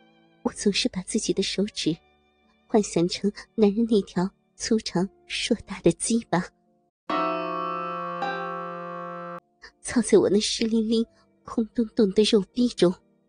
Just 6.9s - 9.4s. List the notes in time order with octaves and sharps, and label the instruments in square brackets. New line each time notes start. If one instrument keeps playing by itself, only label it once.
[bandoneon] F3 [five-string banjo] D#4 F#4 E5 [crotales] C#6 D6 E6
[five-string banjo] G4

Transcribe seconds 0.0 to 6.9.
我总是把自己的手指幻想成男人那条粗长硕大的鸡巴，